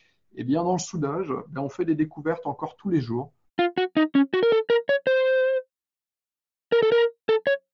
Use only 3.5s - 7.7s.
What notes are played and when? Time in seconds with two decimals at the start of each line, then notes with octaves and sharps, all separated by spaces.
3.59 F4
3.78 F#4
3.97 D#4
4.15 C#4
4.34 F#4
4.43 A#4
4.52 A4
4.70 A#4
4.89 C#5
5.07 C5
6.72 A#4
6.82 A4
6.92 A#4
7.29 A4
7.47 C#5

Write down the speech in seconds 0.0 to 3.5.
Et bien dans le soudage, ben, on fait des découvertes encore tous les jours